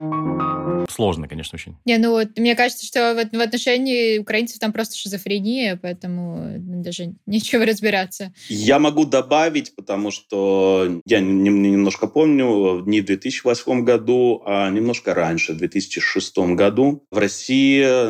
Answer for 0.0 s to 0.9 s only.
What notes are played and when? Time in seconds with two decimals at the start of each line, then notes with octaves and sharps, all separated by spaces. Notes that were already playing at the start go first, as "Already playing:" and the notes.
Already playing: D#3
0.12 C#6
0.25 F2
0.40 D#6
0.66 F3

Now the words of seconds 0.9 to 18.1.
сложно, конечно, очень. Не, ну вот, мне кажется, что в, в отношении украинцев там просто шизофрения, поэтому даже нечего разбираться. Я могу добавить, потому что я немножко помню, не в 2008 году, а немножко раньше, в 2006 году, в России